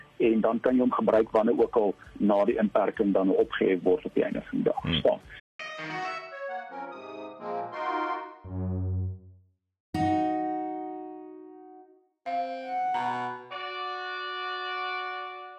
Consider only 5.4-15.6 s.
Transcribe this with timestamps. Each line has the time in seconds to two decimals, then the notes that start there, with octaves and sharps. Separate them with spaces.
5.60 D#5
5.79 D#3
5.90 F#4
6.05 E5
6.32 C#5
6.49 A#3 F#5
6.70 F3 C4 C#4 A#4
6.91 G#2 C3 D#6
7.39 A#2 F3 G#3 A#3 C4
7.72 D#4 F4 F#4 A#4 C6
8.44 F#2
9.94 D#4 F#4
12.26 C4 F5
12.65 F#5
12.94 B2 A#5
13.50 F#4 D5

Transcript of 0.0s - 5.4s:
en dan kan jy hom gebruik wanneer ook al na die inperking dan opgehef word op die einde van die dag. Hmm. Verstaan?